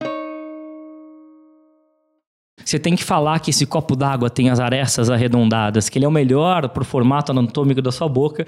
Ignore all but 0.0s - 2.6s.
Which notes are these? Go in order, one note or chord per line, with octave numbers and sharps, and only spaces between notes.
D#4 C#5